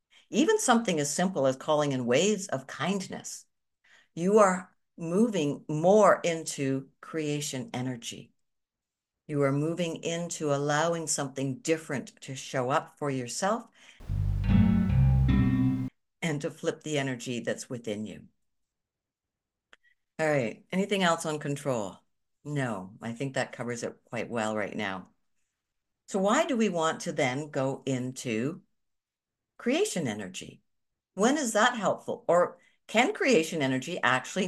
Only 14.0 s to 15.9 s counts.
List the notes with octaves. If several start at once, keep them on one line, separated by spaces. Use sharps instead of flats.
G1
G2 F#3 A3
C2
B2 G3 C4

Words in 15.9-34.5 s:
and to flip the energy that's within you. All right. Anything else on control? No, I think that covers it quite well right now. So, why do we want to then go into creation energy? When is that helpful? Or can creation energy actually